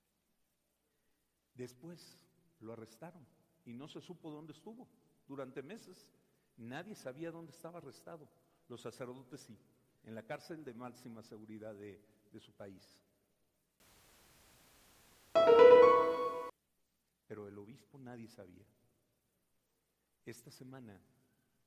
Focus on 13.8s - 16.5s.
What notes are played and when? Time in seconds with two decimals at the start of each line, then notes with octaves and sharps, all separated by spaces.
15.35 E5
15.47 A#4
15.59 B4
15.71 B4
15.82 C#6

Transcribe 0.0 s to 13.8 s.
Después lo arrestaron y no se supo dónde estuvo durante meses Nadie sabía dónde estaba arrestado. Los sacerdotes sí, en la cárcel de máxima seguridad de, su país.